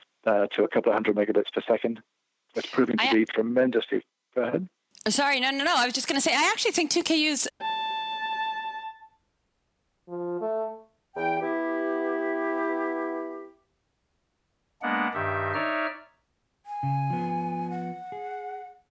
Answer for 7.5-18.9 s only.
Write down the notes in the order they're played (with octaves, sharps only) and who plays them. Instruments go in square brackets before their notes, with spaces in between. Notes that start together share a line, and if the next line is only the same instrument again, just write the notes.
[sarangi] A5
[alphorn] F3
A3
[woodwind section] E2 G5
B3 E4 G4
[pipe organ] G#3 A#3 B3 D4 F#5
G2 D#3 G4 E5
D#4 C#5 D5 E5 F6
[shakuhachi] G#5
[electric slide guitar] C#3
F3 B3
[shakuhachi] F#5
[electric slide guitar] G#4